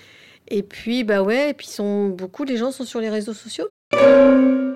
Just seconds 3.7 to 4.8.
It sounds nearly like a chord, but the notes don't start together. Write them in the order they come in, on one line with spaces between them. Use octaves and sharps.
D5 B4 C#5 C4 A#4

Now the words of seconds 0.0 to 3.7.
Et puis, bah ouais, et puis sont, beaucoup les gens sont sur les réseaux sociaux